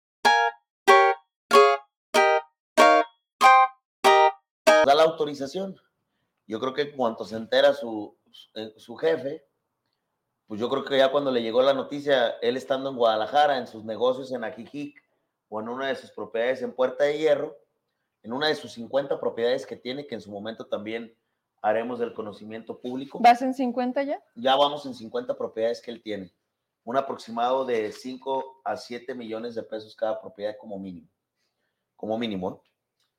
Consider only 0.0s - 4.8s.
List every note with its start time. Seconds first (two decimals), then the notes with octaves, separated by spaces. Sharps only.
0.25 A#4 F5 G#5
0.88 G4 A#4 C#5
1.51 G#4 C#5 F5
2.14 G4 A#4 D#5
2.78 D#4 A#4 C#5 F5
3.41 C5 G5 C6 D#6
4.04 G4 A#4 D#5 A#5
4.67 D#4 A#4 D#5 G#5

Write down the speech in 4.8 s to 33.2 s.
da la autorización. Yo creo que en cuanto se entera su, su jefe, pues yo creo que ya cuando le llegó la noticia, él estando en Guadalajara, en sus negocios en Ajijic, o en una de sus propiedades en Puerta de Hierro, en una de sus 50 propiedades que tiene, que en su momento también haremos del conocimiento público. ¿Vas en 50 ya? Ya vamos en 50 propiedades que él tiene. Un aproximado de 5 a 7 millones de pesos cada propiedad como mínimo. Como mínimo.